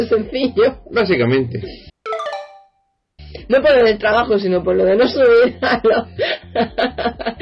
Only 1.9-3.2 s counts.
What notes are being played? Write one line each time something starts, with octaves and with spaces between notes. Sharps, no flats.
A4
E5
D6
D5
G5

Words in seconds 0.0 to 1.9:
Sencillo. Básicamente.